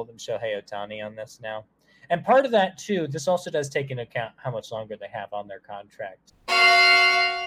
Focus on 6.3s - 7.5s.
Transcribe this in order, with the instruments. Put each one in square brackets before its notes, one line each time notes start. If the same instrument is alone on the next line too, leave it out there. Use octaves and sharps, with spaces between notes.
[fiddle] F#4 F5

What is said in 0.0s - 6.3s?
than Shohei Ohtani on this now. And part of that too, this also does take into account how much longer they have on their contract.